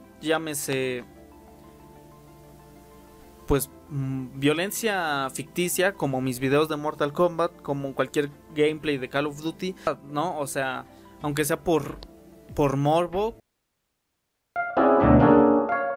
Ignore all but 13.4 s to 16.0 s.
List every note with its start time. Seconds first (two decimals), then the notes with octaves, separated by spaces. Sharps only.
14.56 F5
14.77 C4 C#4 E4 F#4 G#4 D5
15.00 D2 B2 F#3 D4 E5
15.20 A#3 C#4 D4 F#4 G#4 A4
15.69 C#5 F5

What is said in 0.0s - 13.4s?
llámese pues mm, violencia ficticia como mis videos de Mortal Kombat, como cualquier gameplay de Call of Duty, ¿no? O sea, aunque sea por por morbo,